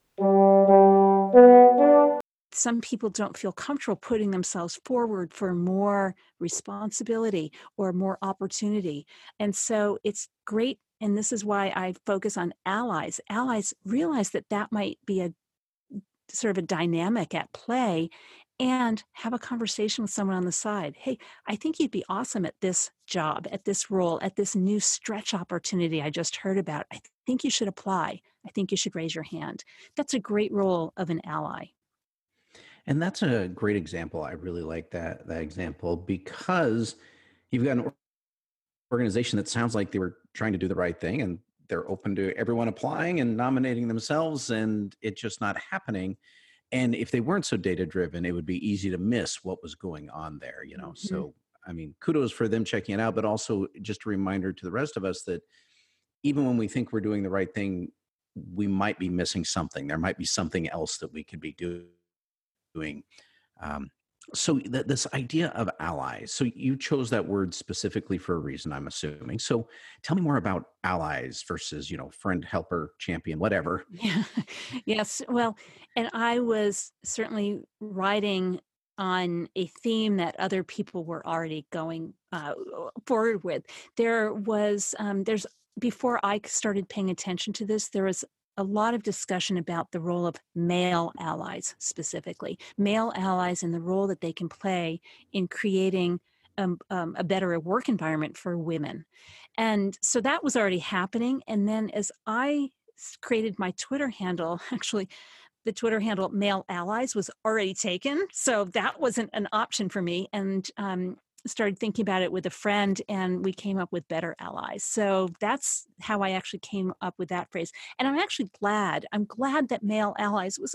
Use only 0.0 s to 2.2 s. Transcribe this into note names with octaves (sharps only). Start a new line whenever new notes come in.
G3
G3
B3
D4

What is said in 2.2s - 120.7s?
some people don't feel comfortable putting themselves forward for more responsibility or more opportunity. And so it's great. And this is why I focus on allies. Allies realize that that might be a sort of a dynamic at play and have a conversation with someone on the side. Hey, I think you'd be awesome at this job, at this role, at this new stretch opportunity I just heard about. I think you should apply. I think you should raise your hand. That's a great role of an ally. And that's a great example. I really like that that example because you've got an organization that sounds like they were trying to do the right thing and they're open to everyone applying and nominating themselves and it just not happening and if they weren't so data driven it would be easy to miss what was going on there you know mm-hmm. so i mean kudos for them checking it out but also just a reminder to the rest of us that even when we think we're doing the right thing we might be missing something. There might be something else that we could be do- doing. Um, so th- this idea of allies. So you chose that word specifically for a reason, I'm assuming. So tell me more about allies versus, you know, friend, helper, champion, whatever. Yeah. yes. Well, and I was certainly writing on a theme that other people were already going uh, forward with. There was, um, there's, before I started paying attention to this, there was a lot of discussion about the role of male allies specifically, male allies and the role that they can play in creating um, um, a better work environment for women. And so that was already happening. And then as I created my Twitter handle, actually, the Twitter handle male allies was already taken. So that wasn't an option for me. And um, started thinking about it with a friend and we came up with better allies so that's how i actually came up with that phrase and i'm actually glad i'm glad that male allies was